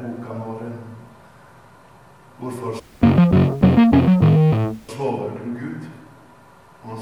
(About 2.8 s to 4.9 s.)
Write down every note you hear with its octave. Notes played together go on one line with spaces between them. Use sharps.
F#2 C#3 A#3
F3
F#2 C#3 F#3
F2 C3 F#3
A#3
F2 C3 C#4
F#3
A2 D#3
A2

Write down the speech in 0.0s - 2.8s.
boka vår 'Hvorfor